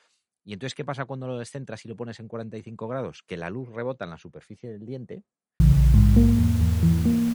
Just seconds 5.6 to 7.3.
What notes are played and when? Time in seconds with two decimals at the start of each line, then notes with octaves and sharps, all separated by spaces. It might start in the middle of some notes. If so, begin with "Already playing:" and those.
Already playing: A#1 C#3 E3
5.72 A#1
5.94 G#2
6.16 A#3
6.39 E2
6.61 E2
6.83 E3
7.05 A#3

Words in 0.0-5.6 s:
Y entonces, ¿qué pasa cuando lo descentras y lo pones en 45 grados? Que la luz rebota en la superficie del diente